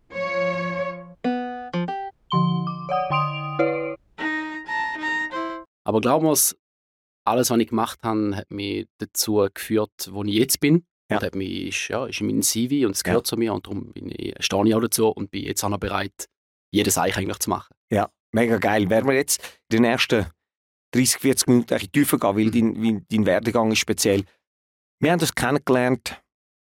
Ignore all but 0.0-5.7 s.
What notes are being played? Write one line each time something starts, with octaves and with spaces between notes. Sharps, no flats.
F3 C#5
B3
F3
G4
D3 F3 C6 G7
D6
C#5 D5 F#5 D#6
D3 G5 C6 D#6 D7 F7
E4 B4 C#5 D5
D#4 A#5
A5 A#5
D#4 A#5
E4 C5